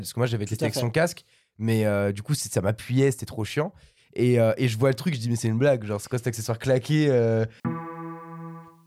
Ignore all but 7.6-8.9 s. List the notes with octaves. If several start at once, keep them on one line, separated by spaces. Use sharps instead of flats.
E3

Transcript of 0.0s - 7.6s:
Parce que moi, j'avais testé avec son casque, mais euh, du coup, ça m'appuyait, c'était trop chiant. Et, euh, et je vois le truc, je dis, mais c'est une blague. Genre, c'est quoi cet accessoire claqué euh,